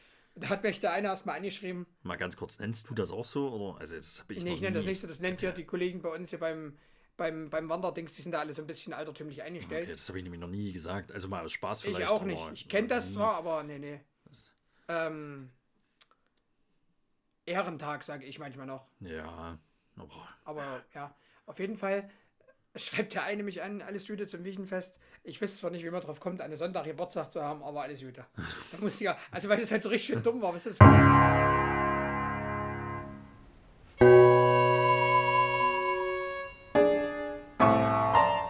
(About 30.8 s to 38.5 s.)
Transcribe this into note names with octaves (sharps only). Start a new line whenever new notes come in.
C#2 G#2
B2 F#4 C#5 B5
D4 G#4 D5
C2 A2 E5 C#6
D5 A5 A#5 C6